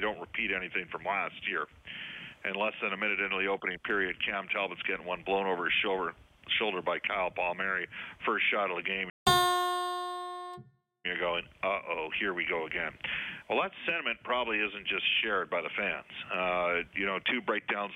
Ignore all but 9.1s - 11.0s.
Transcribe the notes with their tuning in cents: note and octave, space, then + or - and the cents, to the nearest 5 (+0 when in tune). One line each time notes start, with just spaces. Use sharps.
F4 +45